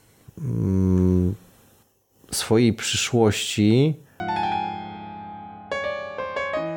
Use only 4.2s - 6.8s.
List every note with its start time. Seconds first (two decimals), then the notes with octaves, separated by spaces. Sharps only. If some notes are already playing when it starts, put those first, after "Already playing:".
Already playing: G#2 F3 F5 F#5
4.28 A5
4.36 G#5
4.43 G5
4.52 G#5
5.72 C#5
5.84 D5
6.18 C5
6.36 C#5
6.53 E3 D#5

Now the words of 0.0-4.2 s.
mm, swojej przyszłości,